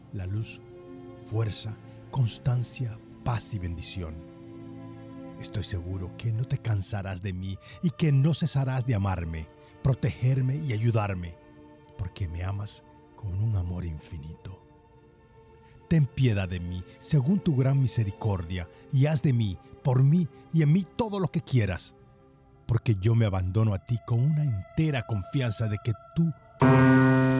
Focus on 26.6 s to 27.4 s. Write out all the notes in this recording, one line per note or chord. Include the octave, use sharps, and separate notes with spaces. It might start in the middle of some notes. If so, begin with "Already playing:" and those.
C3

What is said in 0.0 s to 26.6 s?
la luz, fuerza, constancia, paz y bendición. Estoy seguro que no te cansarás de mí y que no cesarás de amarme, protegerme y ayudarme, porque me amas con un amor infinito ten piedad de mí, según tu gran misericordia, y haz de mí, por mí y en mí todo lo que quieras, porque yo me abandono a ti con una entera confianza de que tú